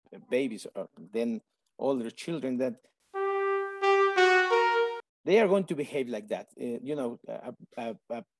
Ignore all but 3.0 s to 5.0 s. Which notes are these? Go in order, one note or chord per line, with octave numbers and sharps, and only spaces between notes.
G4
G4
F#4
A#4